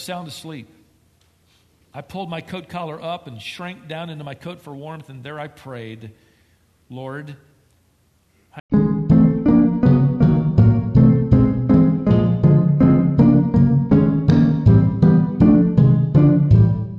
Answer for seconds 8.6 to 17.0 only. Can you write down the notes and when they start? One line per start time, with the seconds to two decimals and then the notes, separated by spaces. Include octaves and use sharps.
8.72 D#3 G#3 C#4
9.09 E3 A3 C4
9.46 F3 A#3 D4
9.83 C#3 F#3 B3
10.20 D#3 F#3 A#3
10.57 A2 F#3 A#3
10.94 C3 E3 A3 C4
11.31 B2 G#3 C4
11.69 E3 G#3 C4
12.07 A#2 F3 G#3
12.43 D3 F3 G#3
12.81 D3 F3 G#3 C4
13.18 C#3 F3 A#3 D4
13.54 C#3 F#3 A#3
13.91 D#3 G#3 C#4
14.28 D#3 G3 A#3 C#4
14.66 A2 E3 G3 C4
15.02 E3 G3 B3
15.40 F3 A3 D4
15.77 C3 D#3 G#3
16.14 D3 F3 A3 D4
16.50 A2 E3 G3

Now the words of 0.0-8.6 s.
sound asleep. I pulled my coat collar up and shrank down into my coat for warmth, and there I prayed, Lord, I